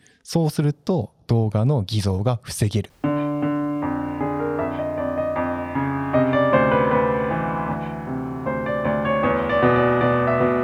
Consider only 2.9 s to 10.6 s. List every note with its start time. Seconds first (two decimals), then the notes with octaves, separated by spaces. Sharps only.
3.04 D3
3.42 D3
3.82 F2
4.20 D3 G#4
4.40 A#4
4.59 F2 E5
4.79 D#5
4.97 F2 D5
5.18 D#5
5.36 F2
5.75 C#3
6.13 C3 D#5
6.33 D5
6.52 D2 C5
6.71 B4
6.91 D2 B4
7.31 E3
7.69 D2
8.07 C3
8.46 D2 C5
8.66 D5
8.85 D2 D5
9.05 C#5
9.23 E2 C#5
9.49 D5
9.62 B2
9.76 D5
10.01 B2 D5
10.27 E5
10.40 B2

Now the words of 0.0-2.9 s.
そうすると動画の偽造が防げる。